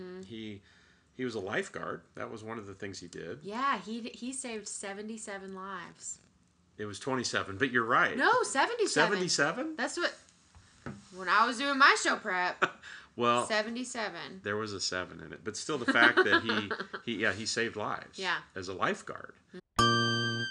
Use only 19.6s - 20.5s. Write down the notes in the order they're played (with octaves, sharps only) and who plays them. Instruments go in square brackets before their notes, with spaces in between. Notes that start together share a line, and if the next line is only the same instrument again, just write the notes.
[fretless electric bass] A#2 [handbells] D6 [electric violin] G6